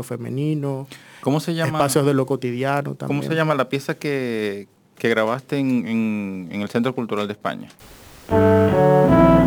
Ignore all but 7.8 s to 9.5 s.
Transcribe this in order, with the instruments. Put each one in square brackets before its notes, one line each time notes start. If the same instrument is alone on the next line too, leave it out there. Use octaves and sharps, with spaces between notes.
[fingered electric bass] G2 [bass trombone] A3
[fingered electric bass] D3 [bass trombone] F#3
[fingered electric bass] A#1 D#2 C4 [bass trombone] E4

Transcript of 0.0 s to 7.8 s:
femenino. ¿Cómo se llama? Espacios de lo cotidiano también. ¿Cómo se llama la pieza que, grabaste en, el Centro Cultural de España.